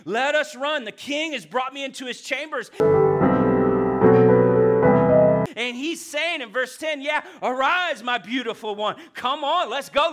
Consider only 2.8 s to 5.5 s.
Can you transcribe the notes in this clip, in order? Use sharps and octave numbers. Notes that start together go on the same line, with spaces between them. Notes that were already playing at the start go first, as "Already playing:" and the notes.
Already playing: G1 F#2 E3 A4 B4
G4
B1 B2 G3 C4
B2 F#3 C4 F#4 A4
B4
A4
E2 C3 E3 G3 B4
D#5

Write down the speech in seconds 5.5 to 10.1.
And he's saying in verse 10, Yeah, arise, my beautiful one. Come on, let's go.